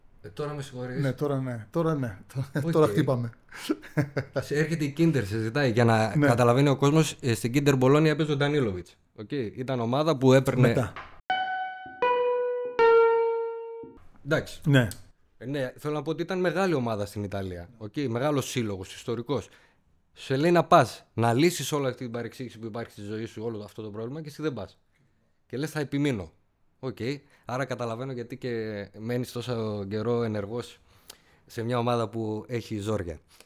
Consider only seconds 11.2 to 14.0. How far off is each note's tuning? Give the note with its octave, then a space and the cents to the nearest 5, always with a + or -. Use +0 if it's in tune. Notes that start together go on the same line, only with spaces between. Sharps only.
F#5 +25
B4 -10
A#4 -30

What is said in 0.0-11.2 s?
Ε, τώρα με συγχωρείς. Ναι, τώρα ναι. Τώρα ναι. Okay. Τώρα χτύπαμε. Σε έρχεται η Κίντερ, σε ζητάει για να ναι. καταλαβαίνει ο κόσμος. Ε, στην Κίντερ Μπολόνια παίζει ο Ντανίλοβιτς. Okay. Ήταν ομάδα που έπαιρνε. Μετά.